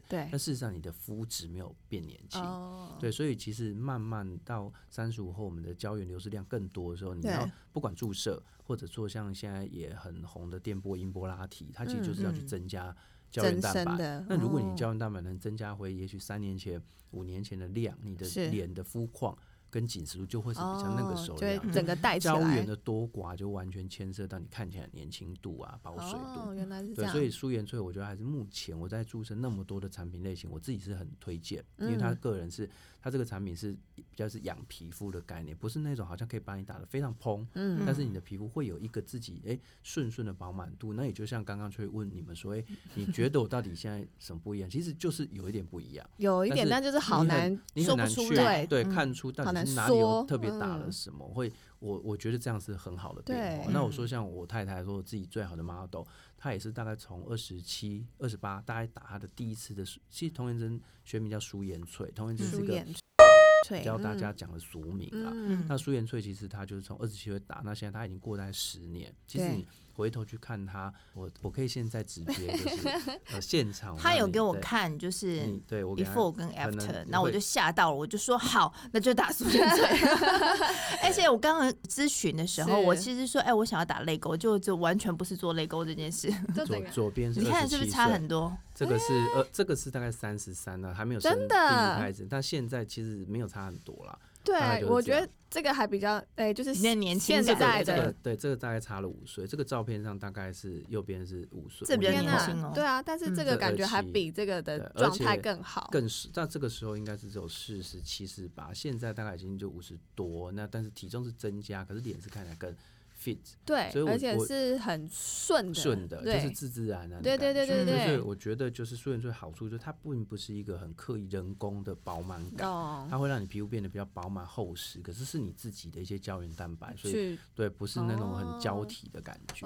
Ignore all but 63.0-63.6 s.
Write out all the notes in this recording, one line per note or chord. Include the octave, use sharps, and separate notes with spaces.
D#5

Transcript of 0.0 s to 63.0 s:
对，但事实上你的肤质没有变年轻。哦。对，所以其实慢慢到三十五后，我们的胶原流失量更多的时候，你要不管注射或者做像现在也很红的电波音波拉提，它其实就是要去增加胶原蛋白。那如果你胶原蛋白能增加回，也许三年前、五年前的量，你的脸的肤况。跟紧实度就会是比较那个时候的样子，整个。胶原的多寡就完全牵涉到你看起来年轻度啊、保水度。哦，原来是这样。对，所以舒颜萃，我觉得还是目前我在注射那么多的产品类型，我自己是很推荐，因为他个人是，他这个产品是比较是养皮肤的概念，不是那种好像可以把你打的非常蓬，嗯，但是你的皮肤会有一个自己哎顺顺的饱满度。那也就像刚刚去问你们说，哎，你觉得我到底现在什么不一样？其实就是有一点不一样，有一点，但就是好难，你很难去对看出到底。哪里有特别大了什么？嗯、会我我觉得这样是很好的变化。对那我说像我太太说自己最好的 model，她也是大概从二十七、二十八，大概打他的第一次的。其实童颜针学名叫苏颜翠，童颜针是一个